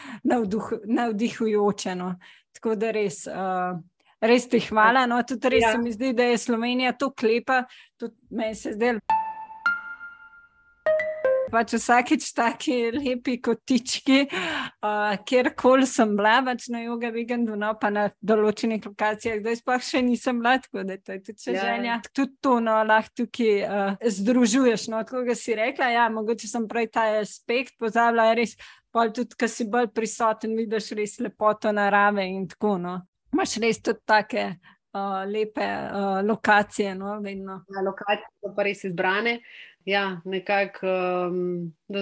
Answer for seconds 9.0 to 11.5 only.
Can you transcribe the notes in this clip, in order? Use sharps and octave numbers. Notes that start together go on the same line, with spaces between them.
A5
F6
D#5
B6
C5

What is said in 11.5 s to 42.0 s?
pač vsakeč taki lepi kotički, uh, kjerkoli sem bila, pač na jugu, vikendu, no, pa na določenih lokacijah, zdaj pa še nisem bila, tako da to je tudi če ja. želja. Tudi to no, lahko tukaj uh, združuješ. No, tako da si rekla, ja, mogoče sem prej ta aspekt pozabila, res pa tudi, ker si bolj prisoten, vidiš res lepoto narave in tako. No. Imáš res tudi take uh, lepe uh, lokacije. No, ja, lokacije so pa res izbrane. Ja, nekako um, do